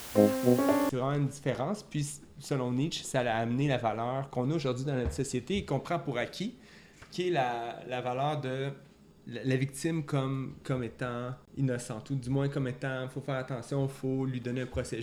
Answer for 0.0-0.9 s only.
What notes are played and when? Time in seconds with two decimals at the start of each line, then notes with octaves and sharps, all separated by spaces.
0.15 G#2 C4
0.44 B2
0.58 C#4
0.69 D4